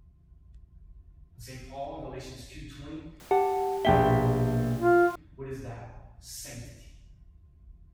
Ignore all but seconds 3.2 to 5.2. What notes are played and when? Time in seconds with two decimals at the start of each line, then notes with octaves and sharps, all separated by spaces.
3.31 G4 F#5 A5
3.85 A#1 B2 A#3 E5 G5 G7
4.79 F4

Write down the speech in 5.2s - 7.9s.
what is that? Sanctity.